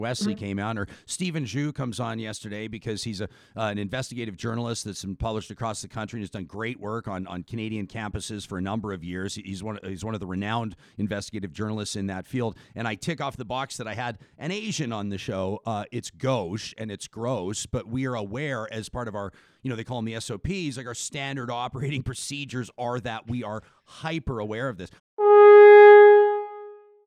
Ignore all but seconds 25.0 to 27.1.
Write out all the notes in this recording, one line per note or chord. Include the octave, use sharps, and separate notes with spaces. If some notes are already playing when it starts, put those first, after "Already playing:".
G#4